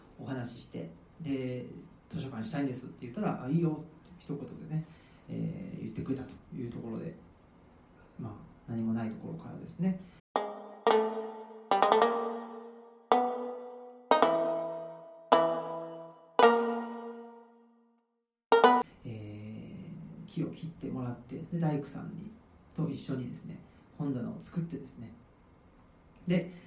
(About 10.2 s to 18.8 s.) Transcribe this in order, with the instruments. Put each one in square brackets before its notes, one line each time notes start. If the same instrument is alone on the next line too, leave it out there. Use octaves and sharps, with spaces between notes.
[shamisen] G#3
A#3
A3
G3
G#3
A3
A#3
B3
D#4
E3 E4
E3 E4
B4
A#3 A#4
A#4
B3 B4